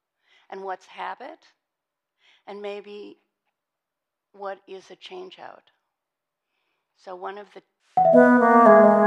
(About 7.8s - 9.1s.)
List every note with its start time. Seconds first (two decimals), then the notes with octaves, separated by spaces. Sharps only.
7.97 F#5
8.05 E5
8.13 B3 D#5
8.40 A#3
8.66 G#3 E5
8.84 D#5